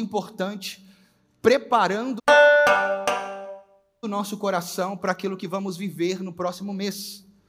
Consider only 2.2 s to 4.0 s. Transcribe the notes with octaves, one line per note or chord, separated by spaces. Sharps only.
D4
G3
G3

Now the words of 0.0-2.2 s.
importante preparando